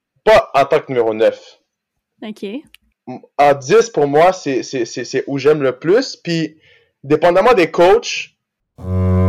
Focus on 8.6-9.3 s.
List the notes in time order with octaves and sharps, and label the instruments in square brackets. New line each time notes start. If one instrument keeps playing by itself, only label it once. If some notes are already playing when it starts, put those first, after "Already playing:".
[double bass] F#2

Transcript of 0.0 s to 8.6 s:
pas en tant que numéro 9. OK. En 10, pour moi, c'est où j'aime le plus. Puis, dépendamment des coachs,